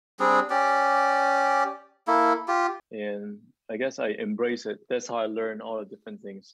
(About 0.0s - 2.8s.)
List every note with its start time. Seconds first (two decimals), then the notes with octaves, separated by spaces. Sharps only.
0.20 G3 C4 D4 G#4
0.50 C#4 G4 D5
2.08 A#3 E4 A4
2.48 F4 G4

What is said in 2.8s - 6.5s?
And I guess I embrace it. That's how I learned all the different things.